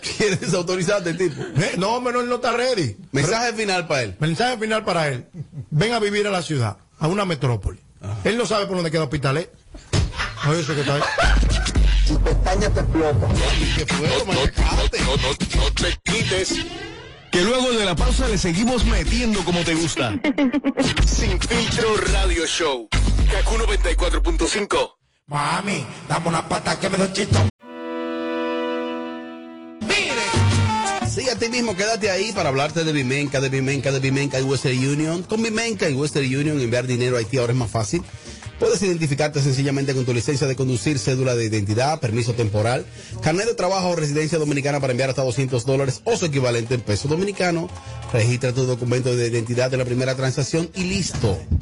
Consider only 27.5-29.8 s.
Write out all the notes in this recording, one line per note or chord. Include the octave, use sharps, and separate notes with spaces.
B3 E4 B4 D5